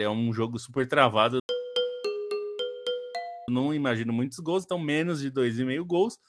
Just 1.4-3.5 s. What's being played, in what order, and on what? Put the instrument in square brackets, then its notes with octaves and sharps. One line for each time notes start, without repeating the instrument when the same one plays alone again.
[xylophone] B4
B4
G#4
G#4
B4
B4
F5